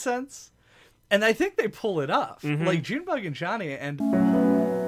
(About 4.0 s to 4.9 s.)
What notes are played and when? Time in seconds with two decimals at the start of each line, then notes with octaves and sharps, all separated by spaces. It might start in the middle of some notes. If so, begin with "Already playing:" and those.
Already playing: A3 C#4
4.13 F#3
4.33 B3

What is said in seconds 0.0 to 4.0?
sense. And I think they pull it off. Mm-hmm. Like Junebug and Johnny end